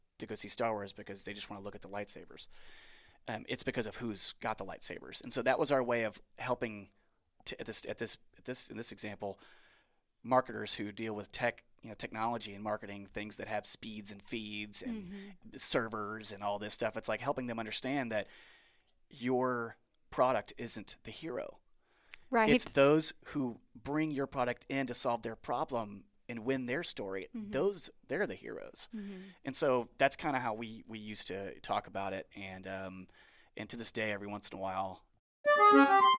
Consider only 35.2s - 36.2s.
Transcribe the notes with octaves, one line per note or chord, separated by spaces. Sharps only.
D5
G#4
C#4
G4
C6